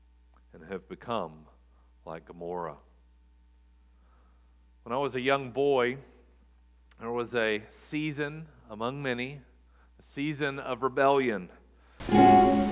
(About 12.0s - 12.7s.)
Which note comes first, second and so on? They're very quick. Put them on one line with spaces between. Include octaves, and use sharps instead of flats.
F4 G#3 F#4 C#4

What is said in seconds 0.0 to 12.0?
and have become like Gomorrah. When I was a young boy, there was a season among many, a season of rebellion,